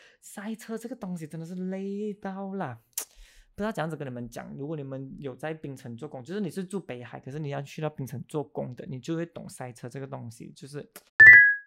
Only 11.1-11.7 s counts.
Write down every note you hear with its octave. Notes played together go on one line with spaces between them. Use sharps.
A6
B6
G#6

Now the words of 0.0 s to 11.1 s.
塞车这个东西真的是累到了。不知道怎样子跟你们讲，如果你们有在槟城做工，就是你是住北海，可是你要去到槟城做工的，你就会懂塞车这个东西，就是